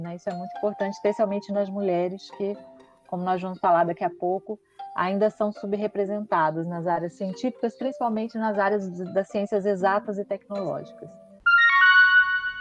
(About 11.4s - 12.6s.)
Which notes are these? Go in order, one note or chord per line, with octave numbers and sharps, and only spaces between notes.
F6
A#6
C#6
F#6